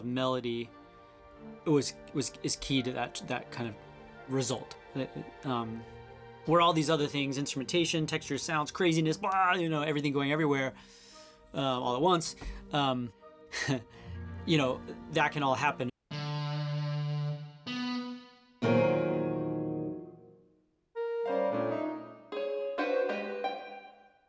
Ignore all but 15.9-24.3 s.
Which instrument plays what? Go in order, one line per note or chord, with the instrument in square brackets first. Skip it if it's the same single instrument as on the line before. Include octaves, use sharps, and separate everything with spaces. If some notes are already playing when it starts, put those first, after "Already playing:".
[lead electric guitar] D3
B3
[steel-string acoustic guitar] E2 A#2 D#3 F#3 G#4 C5
[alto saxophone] A#4
[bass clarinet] G3 [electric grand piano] C#4 C5 F5
[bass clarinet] A#2 [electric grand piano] A3 C#4 [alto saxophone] D4
[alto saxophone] D#4 [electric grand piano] E5
[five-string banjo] G#4 C#5
D4 F#4 B4 C5 F#5
G#3 G4 B4 D#5
G5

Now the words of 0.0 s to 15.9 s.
melody was was is key to that that kind of result. Um, where all these other things, instrumentation, texture, sounds, craziness, blah, you know, everything going everywhere uh, all at once. Um, you know, that can all happen